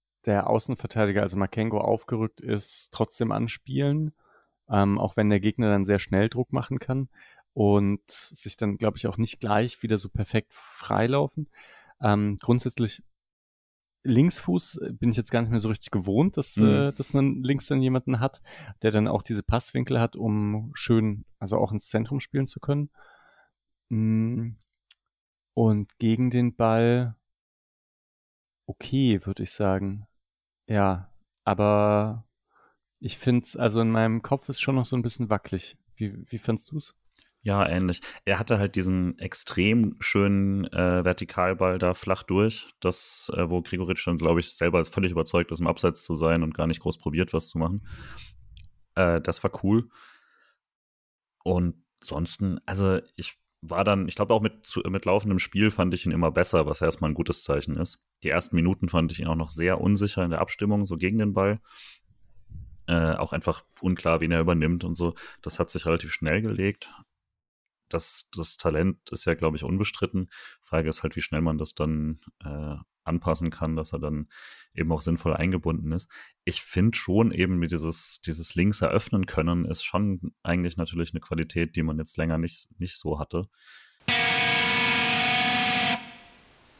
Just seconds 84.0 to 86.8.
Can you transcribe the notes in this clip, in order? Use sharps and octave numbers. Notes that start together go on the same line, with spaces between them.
A#3 B3